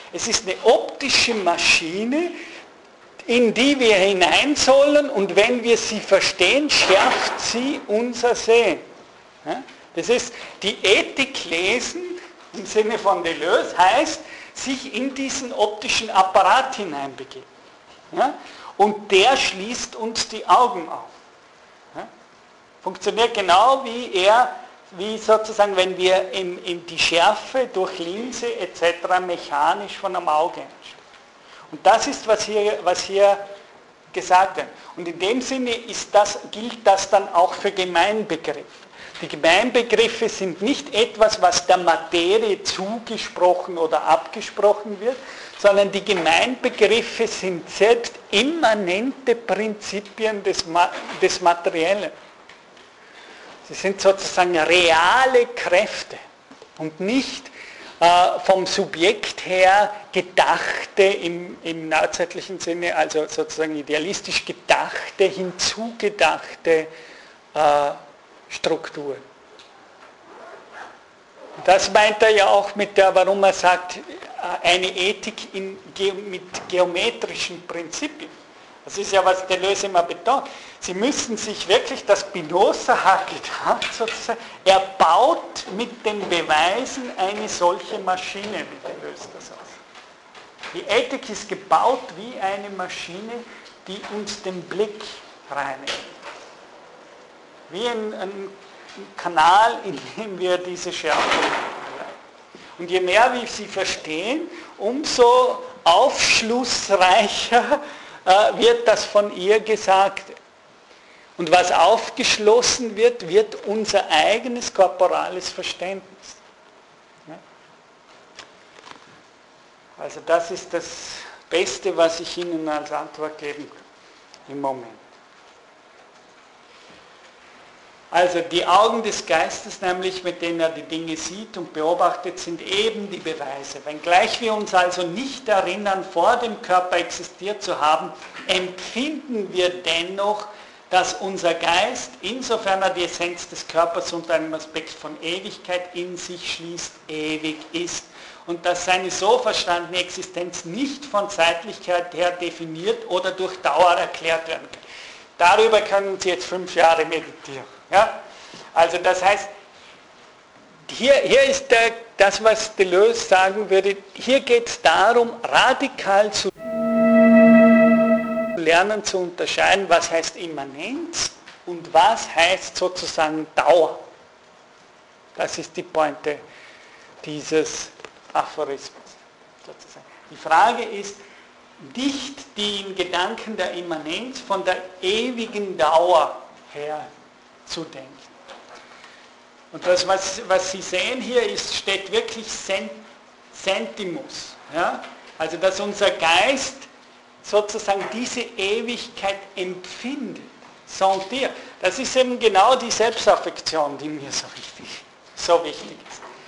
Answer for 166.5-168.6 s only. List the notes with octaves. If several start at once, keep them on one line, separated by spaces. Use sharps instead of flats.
A#3 E5